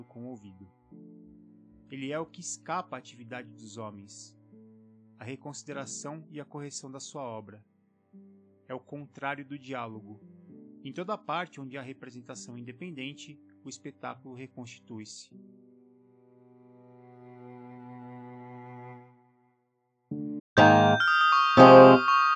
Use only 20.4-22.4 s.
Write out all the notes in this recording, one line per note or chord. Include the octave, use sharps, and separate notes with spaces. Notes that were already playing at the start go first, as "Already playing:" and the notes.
G#2 D#3 A#3 G6
F6
D#6
D#6
C#6
C3 F3 G#3 C4 D#6
C#6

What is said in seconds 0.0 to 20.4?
com o ouvido. Ele é o que escapa à atividade dos homens, a reconsideração e a correção da sua obra. É o contrário do diálogo. Em toda parte onde há representação independente, o espetáculo reconstitui-se.